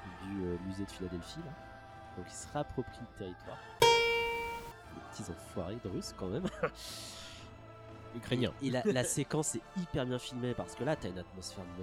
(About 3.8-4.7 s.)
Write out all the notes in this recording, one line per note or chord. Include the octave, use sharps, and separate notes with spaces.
A#4